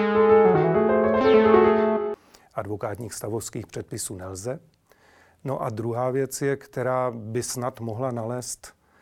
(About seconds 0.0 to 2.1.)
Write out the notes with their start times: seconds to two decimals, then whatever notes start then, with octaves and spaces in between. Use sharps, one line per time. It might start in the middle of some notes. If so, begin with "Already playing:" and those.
Already playing: G#3 A4
0.15 A4
0.29 A4
0.45 F#3 G#4
0.54 D#3 F#4
0.64 E3
0.74 A3 G#4
0.89 C5
1.04 C#5
1.14 C5
1.21 C4 A4
1.34 A3 A4
1.44 G#4
1.54 F#4
1.64 G#4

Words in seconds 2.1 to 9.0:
advokátních stavovských předpisů nelze. No a druhá věc je, která by snad mohla nalézt